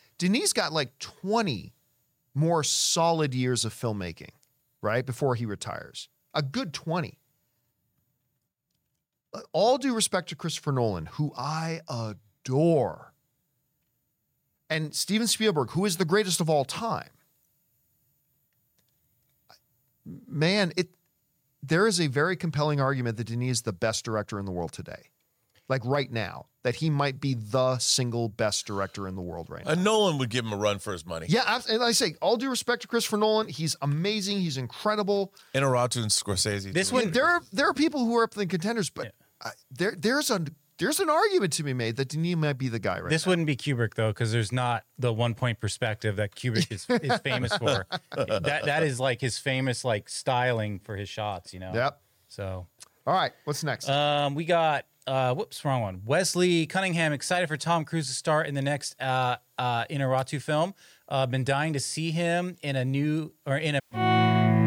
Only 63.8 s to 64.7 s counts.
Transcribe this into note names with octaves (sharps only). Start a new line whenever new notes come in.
A2 E3 F#4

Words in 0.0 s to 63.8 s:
Denis got like 20 more solid years of filmmaking, right? Before he retires. A good 20. Uh, All due respect to Christopher Nolan, who I adore, and Steven Spielberg, who is the greatest of all time. Man, it there is a very compelling argument that Denis is the best director in the world today. Like right now, that he might be the single best director in the world right now. And Nolan would give him a run for his money. Yeah, and I say, all due respect to Christopher Nolan, he's amazing, he's incredible. Iñárritu and Scorsese. This too. one- There are there are people who are up in contenders, but uh, there there's a there's an argument to be made that Denis might be the guy right This now. wouldn't be Kubrick though, because there's not the one point perspective that Kubrick is, is famous for. that that is like his famous like styling for his shots, you know. Yep. So All right, what's next? um, we got uh, whoops, wrong one. Wesley Cunningham excited for Tom Cruise to star in the next uh, uh, Iñárritu film. Uh, been dying to see him in a new or in a